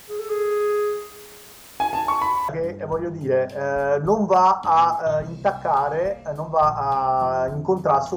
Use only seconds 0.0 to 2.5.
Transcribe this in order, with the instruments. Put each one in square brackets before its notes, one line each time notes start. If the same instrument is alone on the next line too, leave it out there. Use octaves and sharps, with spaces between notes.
[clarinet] G#4
A4
G#4
[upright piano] G#5
A5
C#6
B5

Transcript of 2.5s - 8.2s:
che, eh, voglio dire, eh, non va a eh, intaccare, eh, non va a, in contrasto